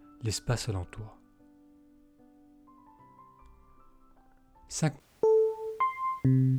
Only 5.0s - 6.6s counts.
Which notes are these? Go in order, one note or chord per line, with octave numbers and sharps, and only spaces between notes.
A4
C6
C3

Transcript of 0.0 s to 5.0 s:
l'espace alentour. Cinq